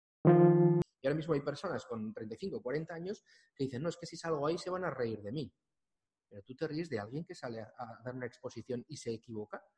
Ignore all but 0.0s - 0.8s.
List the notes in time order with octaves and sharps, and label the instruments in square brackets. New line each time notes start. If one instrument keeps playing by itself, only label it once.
[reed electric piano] D#3 F3 F4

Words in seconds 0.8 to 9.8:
y ahora mismo hay personas con 35 o 40 años que dicen, no, es que si salgo ahí se van a reír de mí pero tú te ríes de alguien que sale a, dar una exposición y se equivoca